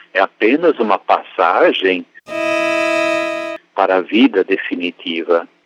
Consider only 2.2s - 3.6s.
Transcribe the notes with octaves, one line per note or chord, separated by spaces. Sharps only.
E4 D#5